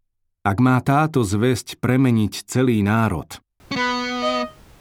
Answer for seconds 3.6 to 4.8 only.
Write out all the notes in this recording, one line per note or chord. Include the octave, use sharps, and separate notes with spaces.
C#4
B3 B4
D#5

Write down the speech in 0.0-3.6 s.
Ak má táto zväzť premeniť celý národ,